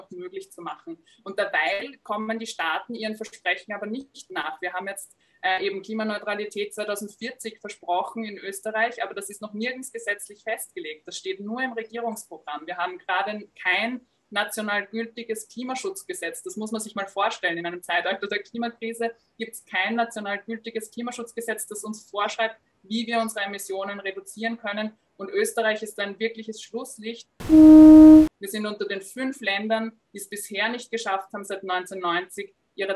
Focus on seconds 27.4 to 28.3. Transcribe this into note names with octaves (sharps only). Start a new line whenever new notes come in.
D#4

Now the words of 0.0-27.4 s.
noch möglich zu machen. Und dabei kommen die Staaten ihren Versprechen aber nicht nach. Wir haben jetzt äh, eben Klimaneutralität 2040 versprochen in Österreich, aber das ist noch nirgends gesetzlich festgelegt. Das steht nur im Regierungsprogramm. Wir haben gerade kein national gültiges Klimaschutzgesetz. Das muss man sich mal vorstellen. In einem Zeitalter der Klimakrise gibt es kein national gültiges Klimaschutzgesetz, das uns vorschreibt, wie wir unsere Emissionen reduzieren können. Und Österreich ist ein wirkliches Schlusslicht.